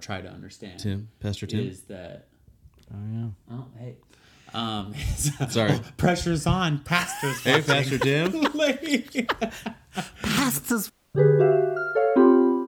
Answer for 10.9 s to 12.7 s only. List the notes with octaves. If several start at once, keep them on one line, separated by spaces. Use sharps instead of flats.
D3 G4 G#4 B4
F#4 G4 E5 F5
F6
A4 C#5 F5
C4 F4 G4 B5